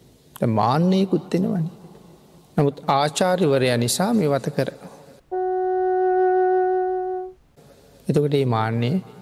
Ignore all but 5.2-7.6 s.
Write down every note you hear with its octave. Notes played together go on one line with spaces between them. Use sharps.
F#4